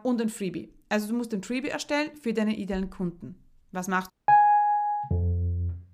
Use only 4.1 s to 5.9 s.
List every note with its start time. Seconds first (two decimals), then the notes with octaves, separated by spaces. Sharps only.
4.28 G#5
5.11 F2